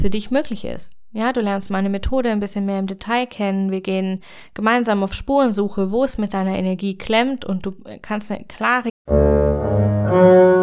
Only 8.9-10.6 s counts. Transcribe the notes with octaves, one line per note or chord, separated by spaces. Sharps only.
D2
G#2
F#3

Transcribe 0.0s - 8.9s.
für dich möglich ist. Ja, du lernst meine Methode ein bisschen mehr im Detail kennen. Wir gehen gemeinsam auf Spurensuche, wo es mit deiner Energie klemmt und du kannst eine klare